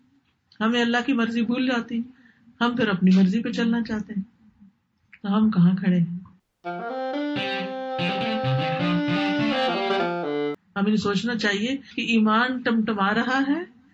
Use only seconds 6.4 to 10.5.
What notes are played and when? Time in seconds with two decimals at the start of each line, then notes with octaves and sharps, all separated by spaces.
6.65 F3
6.80 A#3
6.89 C4
7.13 D4
7.36 G3 C4
7.99 F3
8.08 G3 C4
8.21 A#3
8.26 A3
8.44 C3
8.58 D3
8.61 D#3
8.80 F3 D4
9.09 F3
9.15 G3
9.40 A3
9.52 A#3 C4
9.68 F3
9.75 G3
9.90 G3
9.99 F3
10.23 D3